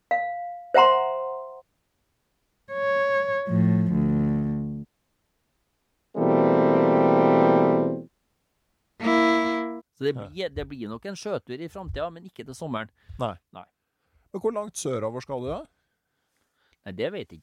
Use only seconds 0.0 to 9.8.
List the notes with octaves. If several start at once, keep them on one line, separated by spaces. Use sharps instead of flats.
F5
C5 E5 F#5 A#5 C6
C#5
A2 F3
D2
B2 E3 G3 A3 A#3 C4
A#3 E4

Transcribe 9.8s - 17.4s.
Så det blir, det blir nok en sjøtur i framtida, men ikke til sommeren. Nei. Nei. Men hvor langt sørover skal du, da? Nei, det vet ikke.